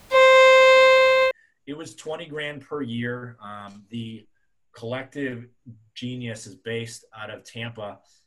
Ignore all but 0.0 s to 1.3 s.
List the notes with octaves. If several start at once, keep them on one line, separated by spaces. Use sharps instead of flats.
C5